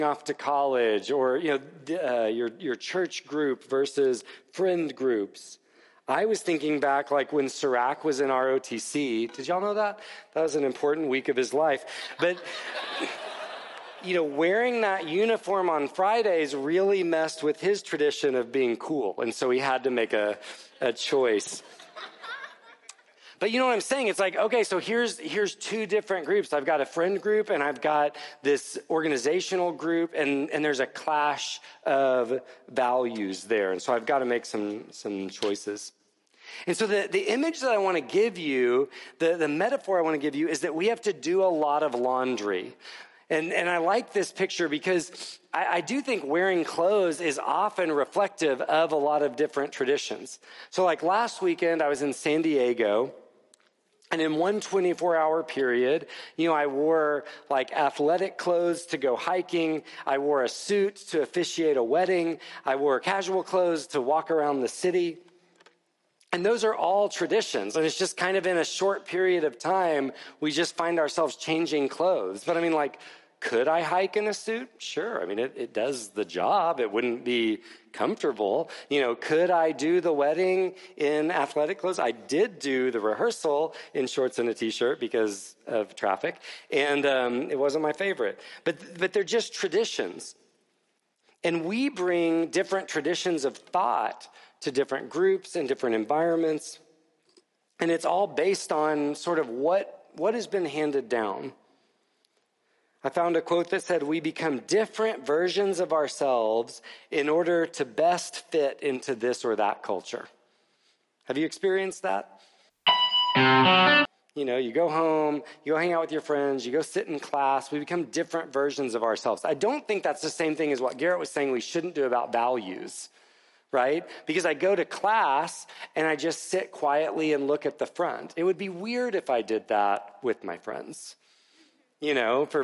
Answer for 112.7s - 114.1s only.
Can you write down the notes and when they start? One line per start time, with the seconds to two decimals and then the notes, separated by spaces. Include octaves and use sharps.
112.89 B5
113.36 C3
113.65 F#3
113.86 D4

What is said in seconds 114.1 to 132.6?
You know, you go home, you go hang out with your friends, you go sit in class, we become different versions of ourselves. I don't think that's the same thing as what Garrett was saying we shouldn't do about values right? Because I go to class and I just sit quietly and look at the front. It would be weird if I did that with my friends, you know, for